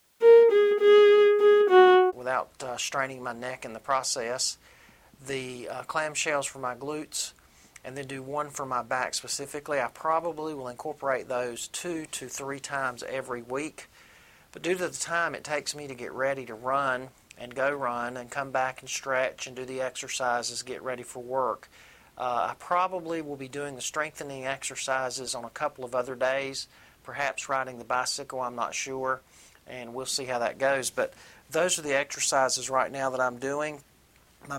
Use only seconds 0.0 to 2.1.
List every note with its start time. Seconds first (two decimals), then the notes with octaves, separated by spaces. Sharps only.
0.22 A#4
0.51 G#4
0.80 G#4
1.40 G#4
1.70 F#4